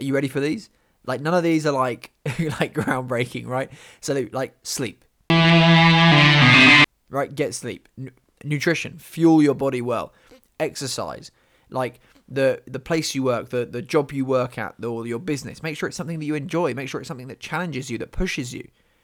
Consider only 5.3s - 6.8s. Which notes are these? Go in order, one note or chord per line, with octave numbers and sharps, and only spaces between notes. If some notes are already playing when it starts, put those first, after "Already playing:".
Already playing: E3
D3
B2
C3
D3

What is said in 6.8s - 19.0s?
right? Get sleep. N- nutrition, fuel your body well. Exercise, like the the place you work, the the job you work at, or your business. Make sure it's something that you enjoy. Make sure it's something that challenges you, that pushes you,